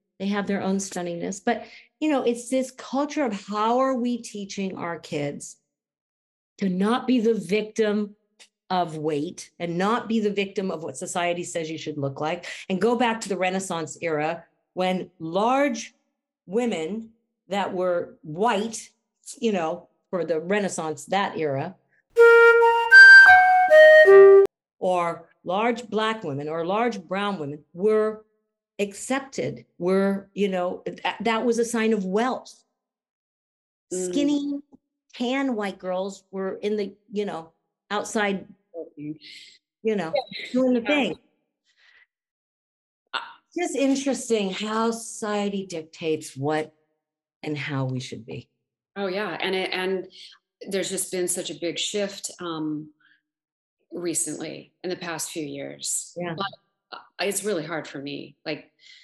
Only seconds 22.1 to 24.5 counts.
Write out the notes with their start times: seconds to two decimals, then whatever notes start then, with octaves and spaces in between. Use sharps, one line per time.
22.17 A#4
22.62 A#5
22.91 G6
23.28 F#5
23.70 D#5
24.06 G4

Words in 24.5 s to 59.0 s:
or large black women or large brown women were accepted, were, you know, that, that was a sign of wealth. Mm. Skinny, tan white girls were in the, you know, outside, you know, doing the thing. It's just interesting how society dictates what and how we should be. Oh yeah, and it, and there's just been such a big shift um, recently in the past few years. Yeah. But uh, it's really hard for me. Like